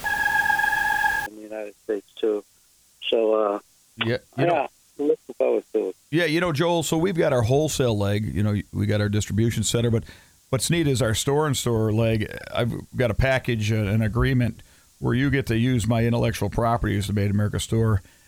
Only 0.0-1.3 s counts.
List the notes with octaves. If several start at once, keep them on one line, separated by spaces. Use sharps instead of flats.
G#5 A5 G#6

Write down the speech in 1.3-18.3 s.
in the United States too. So, uh, yeah, you know, yeah looking forward to it. Yeah, you know, Joel. So we've got our wholesale leg. You know, we got our distribution center, but what's neat is our store and store leg. I've got a package, uh, an agreement where you get to use my intellectual property as the Made America store.